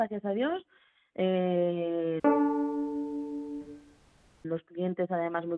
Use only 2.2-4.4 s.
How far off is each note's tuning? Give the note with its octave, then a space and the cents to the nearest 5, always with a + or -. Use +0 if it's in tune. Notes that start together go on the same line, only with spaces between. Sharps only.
D4 -25 A4 +20